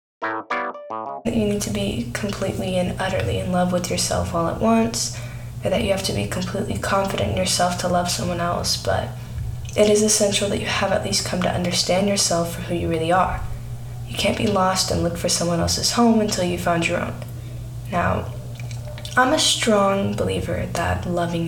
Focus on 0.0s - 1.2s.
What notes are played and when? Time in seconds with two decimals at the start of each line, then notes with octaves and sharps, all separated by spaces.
0.22 A2 A3 E4 A#4
0.50 G3 B3 E4 C#5 D5 F5
0.74 D5
0.90 A2
1.06 C#3 G#3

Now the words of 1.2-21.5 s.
that you need to be completely and utterly in love with yourself all at once, or that you have to be completely confident in yourself to love someone else, but it is essential that you have at least come to understand yourself for who you really are. You can't be lost and look for someone else's home until you found your own. Now, I'm a strong believer that loving